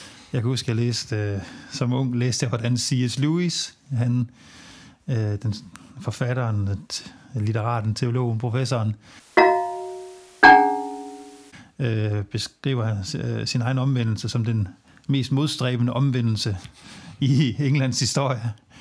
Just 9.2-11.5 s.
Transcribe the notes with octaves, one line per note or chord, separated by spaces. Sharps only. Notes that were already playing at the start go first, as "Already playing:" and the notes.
F#4 D#5 F5 A#5
C#4 D4 G#4 F#5 G5 A#5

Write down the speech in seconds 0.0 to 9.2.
jeg kan huske, jeg læste, øh, som ung læste jeg, hvordan C.S. Lewis, han, øh, den forfatteren, litteraten, teologen, professoren,